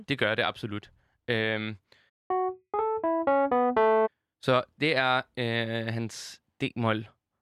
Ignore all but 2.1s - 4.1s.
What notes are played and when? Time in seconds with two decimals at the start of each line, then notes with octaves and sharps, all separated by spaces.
2.30 F#4
2.74 G#4
2.79 A4
3.04 E4
3.27 C#4
3.51 B3
3.76 A3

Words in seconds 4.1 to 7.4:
så det er øh, hans D-mol